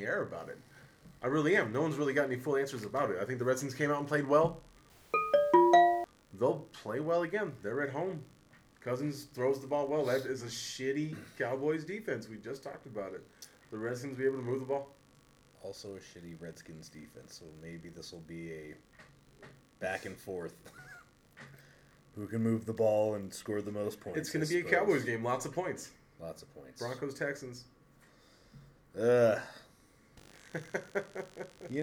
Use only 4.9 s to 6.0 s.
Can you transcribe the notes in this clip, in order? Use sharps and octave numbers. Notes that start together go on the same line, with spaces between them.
A4
D5
F4
F5